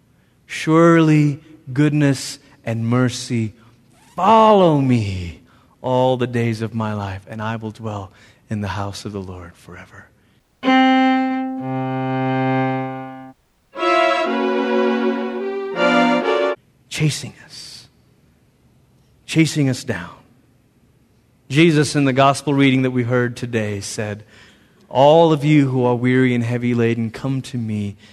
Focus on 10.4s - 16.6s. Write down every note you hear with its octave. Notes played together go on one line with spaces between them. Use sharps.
C4
C3
E4 F4 C#5 E5 F5
A#3 C#4 F#4 B4
G4
F3 B3 D4 D5 F5 A#5
C#4 F4 F#4 A4 A#4 D5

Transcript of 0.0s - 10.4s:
Surely goodness and mercy follow me all the days of my life, and I will dwell in the house of the Lord forever.